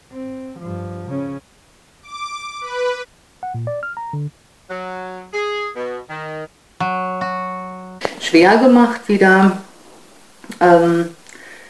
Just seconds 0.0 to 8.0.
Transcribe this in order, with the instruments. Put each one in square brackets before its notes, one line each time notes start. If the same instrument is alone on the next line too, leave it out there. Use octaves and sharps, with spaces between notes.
[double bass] C4
G2 F3
C#3 C#4
[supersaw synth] D6
B4
[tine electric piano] F#5
A#2
D5
F6
A#5
D3
[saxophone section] F#3
G#4
B2
D#3
[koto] F#3
F#4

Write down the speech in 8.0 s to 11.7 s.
schwer gemacht, wieder ähm,